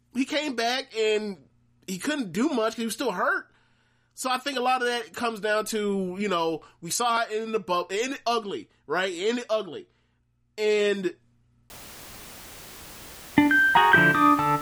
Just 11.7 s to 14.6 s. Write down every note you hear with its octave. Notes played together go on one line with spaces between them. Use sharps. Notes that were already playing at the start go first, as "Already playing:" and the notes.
D4
G6
F#4 G#4 F#5 A#5
D3 F3 E4 G4 G6
D4 D6 D#6
D3 A5 E6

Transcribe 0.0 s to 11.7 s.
he came back and he couldn't do much because he was still hurt. So I think a lot of that comes down to, you know, we saw it in the bubble, in it ugly, right? In it ugly. And